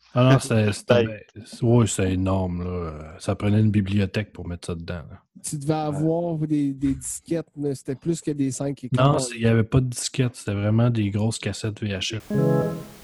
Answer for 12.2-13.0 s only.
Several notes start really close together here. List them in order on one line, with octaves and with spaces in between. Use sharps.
G#3 C#3 E3